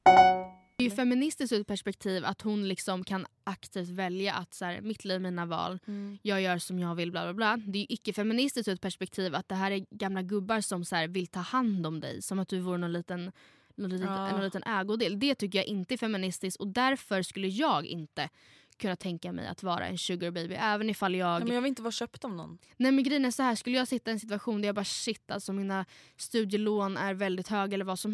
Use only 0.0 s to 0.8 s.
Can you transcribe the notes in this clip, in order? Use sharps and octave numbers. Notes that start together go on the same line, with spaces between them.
F#3 F#5
F#5